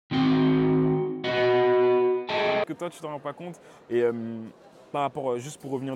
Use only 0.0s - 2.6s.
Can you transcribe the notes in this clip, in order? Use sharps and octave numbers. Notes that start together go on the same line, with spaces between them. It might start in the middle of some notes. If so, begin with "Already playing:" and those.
D#3 C4 F#4 G5
B3 F#4 D#5 F#5
G#4 A4 D#5 E5 G5 A5